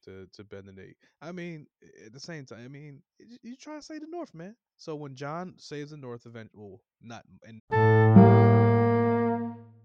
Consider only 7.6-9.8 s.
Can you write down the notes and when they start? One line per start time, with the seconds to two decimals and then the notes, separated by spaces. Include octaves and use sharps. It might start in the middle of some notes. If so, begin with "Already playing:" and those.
7.72 A2 A4
8.16 G3 A3 A#3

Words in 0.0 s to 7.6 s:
to to bend the knee. I mean, at the same time, I mean, you try to save the North, man. So when Jon saves the North, event, well, not and